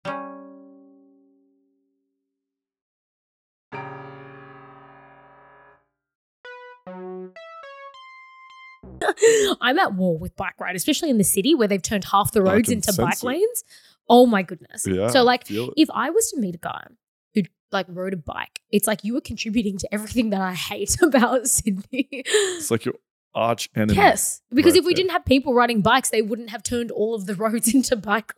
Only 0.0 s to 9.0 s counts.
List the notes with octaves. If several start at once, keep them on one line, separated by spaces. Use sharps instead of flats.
G3 C#4
A#1 C#3 G4 A#5 D7
B4
F#3
E5
C#5
C6
C6
C2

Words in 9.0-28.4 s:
I'm at war with bike ride, especially in the city where they've turned half the roads into bike it. lanes. Oh my goodness. yeah. So like, if I was to meet a guy who like rode a bike, it's like you were contributing to everything that I hate about Sydney. it's like your arch enemy. Yes, because right if we there. didn't have people riding bikes, they wouldn't have turned all of the roads into bike